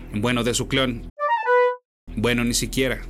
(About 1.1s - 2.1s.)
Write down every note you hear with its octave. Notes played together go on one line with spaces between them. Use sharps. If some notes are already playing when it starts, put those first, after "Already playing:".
D5
A#5
A5
B4